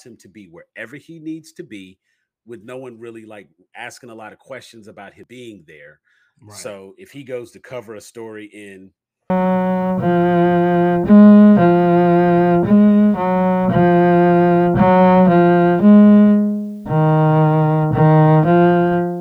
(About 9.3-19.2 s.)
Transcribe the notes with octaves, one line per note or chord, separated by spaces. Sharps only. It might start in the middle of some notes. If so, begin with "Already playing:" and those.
Already playing: F#3
F3
G#3
F3
G#3
F#3
F3
F#3
F3
G#3
D#3
D#3
F3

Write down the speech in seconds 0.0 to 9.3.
him to be wherever he needs to be with no one really like asking a lot of questions about him being there. Right. So if he goes to cover a story in